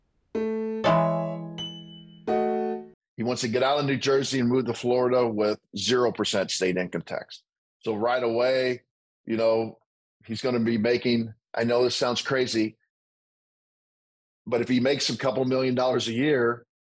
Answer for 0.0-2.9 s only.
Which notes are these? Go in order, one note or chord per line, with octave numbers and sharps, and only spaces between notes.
A3
E3 G#3 A4 C#5 E5
F#7
A3 F#4 D#5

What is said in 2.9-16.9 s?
he wants to get out of New Jersey and move to Florida with 0% state income tax. So right away, you know, he's going to be making, I know this sounds crazy, but if he makes a couple million dollars a year,